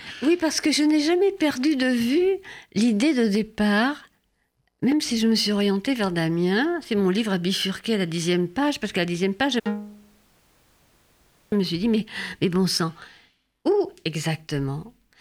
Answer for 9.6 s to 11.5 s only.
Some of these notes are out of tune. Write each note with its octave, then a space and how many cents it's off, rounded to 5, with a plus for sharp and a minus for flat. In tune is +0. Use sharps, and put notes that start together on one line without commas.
G#3 +0 A#4 +0